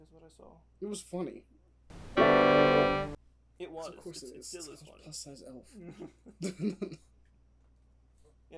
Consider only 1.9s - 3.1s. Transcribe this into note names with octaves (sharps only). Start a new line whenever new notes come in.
D3 G3 B3 F#4 A4 C5 E5